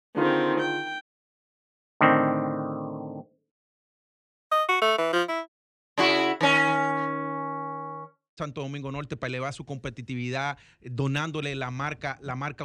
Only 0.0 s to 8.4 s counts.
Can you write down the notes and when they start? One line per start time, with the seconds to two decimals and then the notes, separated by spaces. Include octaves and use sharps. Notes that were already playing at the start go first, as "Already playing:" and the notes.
0.16 D3 D#3 C4 F4 G#4
0.60 G5
2.01 A2 D3 D#3 C4
4.52 D#5
4.69 F#4
4.82 A3
4.98 E3
5.13 F3
5.29 E4
5.98 C#3 E4 F#4
6.41 D#3 C#4